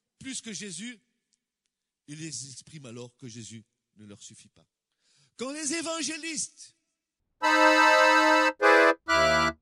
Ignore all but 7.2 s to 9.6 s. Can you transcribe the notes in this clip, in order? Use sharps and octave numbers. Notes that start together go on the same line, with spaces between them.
D#4 C5 A5 B5 E6
E4 G#4 B4 C5 D5
D#2 E4 E5 D6 F6 F#6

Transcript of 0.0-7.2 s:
plus que Jésus, ils les expriment alors que Jésus ne leur suffit pas. Quand les évangélistes